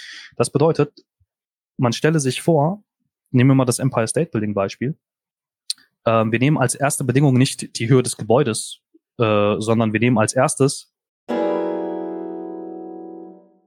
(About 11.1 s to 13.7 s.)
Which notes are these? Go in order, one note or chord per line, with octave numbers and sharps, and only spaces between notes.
F#3 G3 B3 E4 G#4 A#4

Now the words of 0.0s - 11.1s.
Das bedeutet, man stelle sich vor, nehmen wir mal das Empire State Building Beispiel. Ähm, wir nehmen als erste Bedingung nicht die Höhe des Gebäudes, äh, sondern wir nehmen als erstes